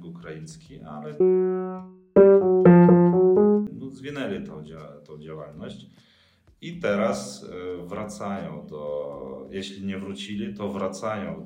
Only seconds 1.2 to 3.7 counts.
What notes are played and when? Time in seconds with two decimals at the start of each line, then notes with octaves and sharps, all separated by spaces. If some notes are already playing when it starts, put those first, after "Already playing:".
Already playing: F#3
2.16 G3
2.41 F#3
2.65 F3
2.89 F3
3.13 F#3
3.36 G#3